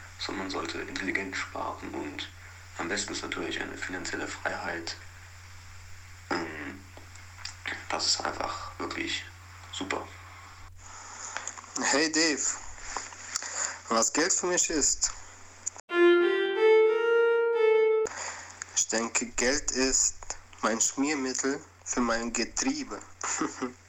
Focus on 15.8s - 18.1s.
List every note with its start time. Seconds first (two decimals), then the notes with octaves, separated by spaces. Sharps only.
15.90 F4
16.22 G4
16.56 A4
16.88 A#4
17.54 A4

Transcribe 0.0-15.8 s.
sondern man sollte intelligent sparen und am besten ist natürlich eine finanzielle Freiheit. Ähm, das ist einfach wirklich super. Hey Dave, was Geld für mich ist?